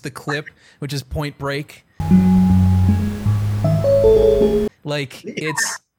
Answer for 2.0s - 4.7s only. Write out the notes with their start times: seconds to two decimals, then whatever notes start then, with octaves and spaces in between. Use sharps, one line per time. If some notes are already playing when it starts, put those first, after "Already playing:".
Already playing: F#2 D#3 G#5
2.11 F#3
2.50 F#2
2.89 G#3
3.26 G#2
3.64 D#3 E5
3.84 C#5
4.04 G#1 A4
4.16 G#4
4.22 A4
4.41 A3 G#4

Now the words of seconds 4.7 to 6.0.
Like it's